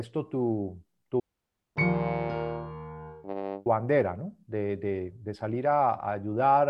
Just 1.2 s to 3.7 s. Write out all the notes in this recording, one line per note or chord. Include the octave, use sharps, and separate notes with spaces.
D#2 A#2 F3 C5 C#7
A#4
G2